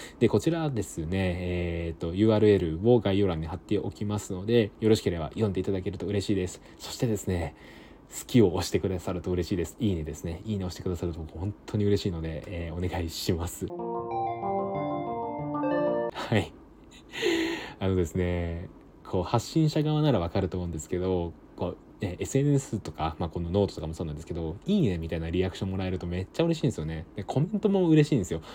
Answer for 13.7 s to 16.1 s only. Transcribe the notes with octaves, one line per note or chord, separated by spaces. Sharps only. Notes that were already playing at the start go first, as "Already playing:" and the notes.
Already playing: F3
A#3
F4
A#2 G5
F4 F5
G3
C4
D3 F5
F4
A#3
D4
D3
D4
C5
F3 D5
A#3